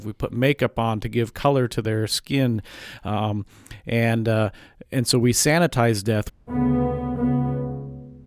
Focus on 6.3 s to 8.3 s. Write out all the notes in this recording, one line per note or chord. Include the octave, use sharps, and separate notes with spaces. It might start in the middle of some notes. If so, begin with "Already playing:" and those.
D2 C#3 B3
C#2 C#3 B3